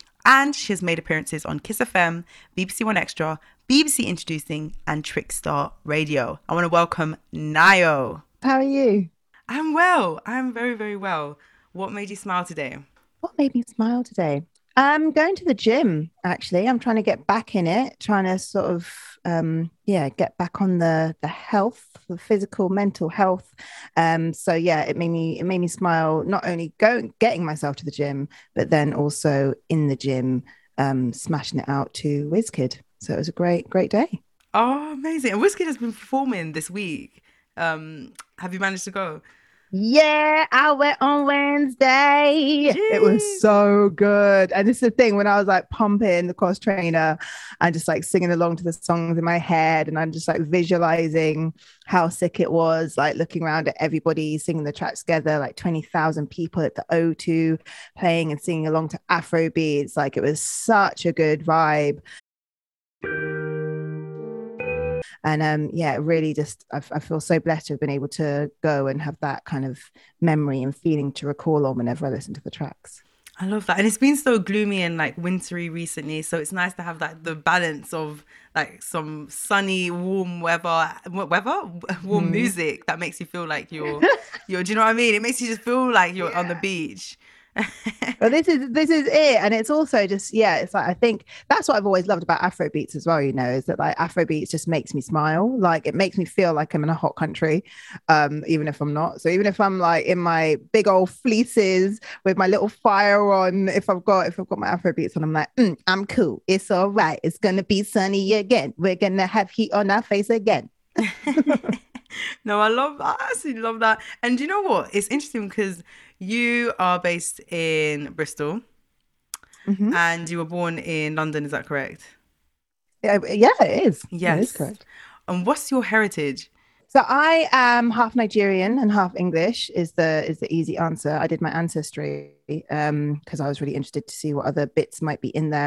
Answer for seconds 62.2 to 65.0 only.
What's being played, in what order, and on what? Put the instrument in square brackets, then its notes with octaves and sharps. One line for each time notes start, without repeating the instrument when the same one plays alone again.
[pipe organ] D#3 [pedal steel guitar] G4 A#4 G6
[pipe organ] A3
[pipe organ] D#2 G4 A4 [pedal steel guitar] B4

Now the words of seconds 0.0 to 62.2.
and she has made appearances on Kiss FM, BBC 1Xtra, BBC Introducing, and Trickstar Radio. I want to welcome Nio. How are you? I'm well. I'm very, very well. What made you smile today? What made me smile today? I'm going to the gym actually. I'm trying to get back in it, trying to sort of um yeah, get back on the the health, the physical, mental health. Um so yeah, it made me it made me smile not only going getting myself to the gym, but then also in the gym um smashing it out to Wizkid. So it was a great great day. Oh, amazing. And Wizkid has been performing this week. Um have you managed to go? Yeah, I went on Wednesday. Jeez. It was so good. And this is the thing when I was like pumping the cross trainer and just like singing along to the songs in my head, and I'm just like visualizing how sick it was, like looking around at everybody singing the tracks together, like 20,000 people at the O2 playing and singing along to Afro beats. Like it was such a good vibe.